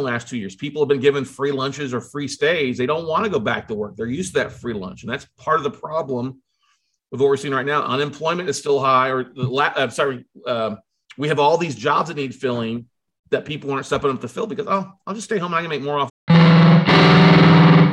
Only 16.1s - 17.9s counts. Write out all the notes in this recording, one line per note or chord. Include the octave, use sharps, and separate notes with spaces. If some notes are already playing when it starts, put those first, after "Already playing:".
E3 F#3
D3 E3 F#3 F#4 G4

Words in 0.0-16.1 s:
the last two years. People have been given free lunches or free stays. They don't want to go back to work. They're used to that free lunch, and that's part of the problem with what we're seeing right now. Unemployment is still high, or the la- uh, sorry, uh, we have all these jobs that need filling that people aren't stepping up to fill because oh, I'll just stay home I can make more off